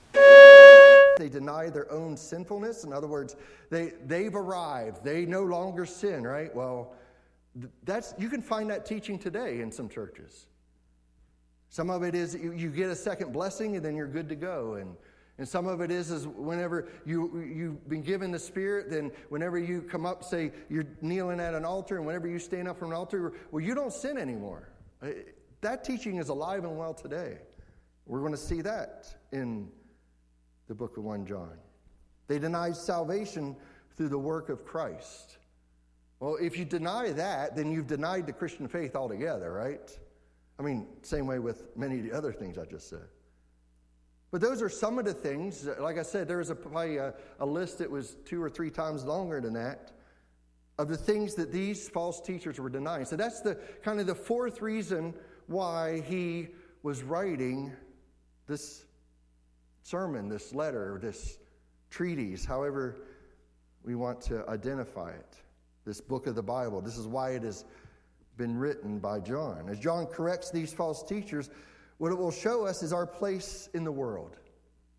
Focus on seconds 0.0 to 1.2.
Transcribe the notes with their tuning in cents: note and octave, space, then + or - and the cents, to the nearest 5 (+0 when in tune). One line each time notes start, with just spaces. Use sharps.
C#5 +5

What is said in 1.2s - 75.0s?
They denied their own sinfulness. In other words, they, they've arrived. They no longer sin, right? Well, that's, you can find that teaching today in some churches. Some of it is you, get a second blessing and then you're good to go. And, and some of it is, is whenever you, you've been given the Spirit, then whenever you come up, say you're kneeling at an altar, and whenever you stand up from an altar, well, you don't sin anymore. Uh, that teaching is alive and well today. We're going to see that in the book of 1 John. They denied salvation through the work of Christ. Well, if you deny that, then you've denied the Christian faith altogether, right? I mean, same way with many of the other things I just said. But those are some of the things. Like I said, there was a, probably a, a list that was two or three times longer than that of the things that these false teachers were denying. So that's the kind of the fourth reason why he was writing this sermon, this letter, this treatise, however we want to identify it, this book of the Bible. This is why it has been written by John. As John corrects these false teachers, what it will show us is our place in the world.